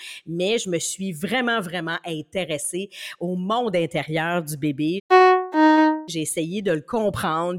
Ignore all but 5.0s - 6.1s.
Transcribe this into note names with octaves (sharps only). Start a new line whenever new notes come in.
F#4
D#4